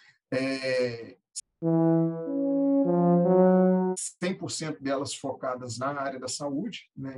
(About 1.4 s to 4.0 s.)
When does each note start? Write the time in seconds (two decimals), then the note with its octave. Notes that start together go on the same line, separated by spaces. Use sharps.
1.63 E3
2.27 C#4
2.85 F3
3.25 F#3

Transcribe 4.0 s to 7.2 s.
100% delas focadas na área da saúde, né?